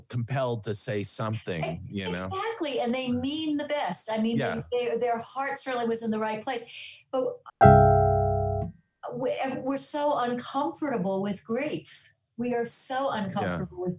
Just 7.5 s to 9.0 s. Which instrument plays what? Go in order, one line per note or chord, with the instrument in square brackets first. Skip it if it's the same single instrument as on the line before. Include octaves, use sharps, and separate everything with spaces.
[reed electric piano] C2 G2 G#4 E5 F5 G5